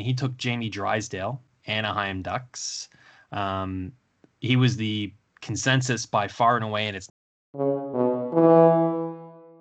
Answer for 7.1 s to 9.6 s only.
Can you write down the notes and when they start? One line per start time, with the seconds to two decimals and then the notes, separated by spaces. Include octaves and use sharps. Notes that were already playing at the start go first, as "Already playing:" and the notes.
7.55 C#3
7.94 B2
8.32 E3